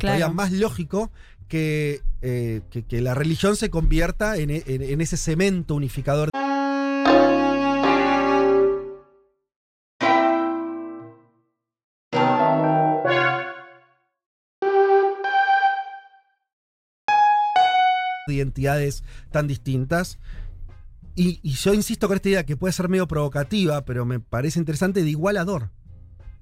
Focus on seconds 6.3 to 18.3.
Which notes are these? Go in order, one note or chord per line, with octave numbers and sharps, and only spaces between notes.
C#4
G1 D#4 F4 C#5
F3 G3 D4 G4
A#2 C4 E4 C5 E5 G5
C3 D#3 F#3 B3 A#4 G5 A5
C4 E5
B4 G5
C3 F4 C#5 F#5
G4
G5
G#5
F#5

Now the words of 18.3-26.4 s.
de identidades tan distintas. Y, y yo insisto con esta idea que puede ser medio provocativa, pero me parece interesante, de igualador.